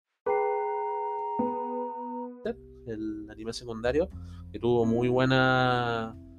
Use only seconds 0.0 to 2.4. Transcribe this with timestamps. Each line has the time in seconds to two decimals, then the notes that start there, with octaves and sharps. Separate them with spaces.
0.26 G#4 B4 G5 A#5 C7
1.39 B3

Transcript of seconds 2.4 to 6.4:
el anime secundario, que tuvo muy buena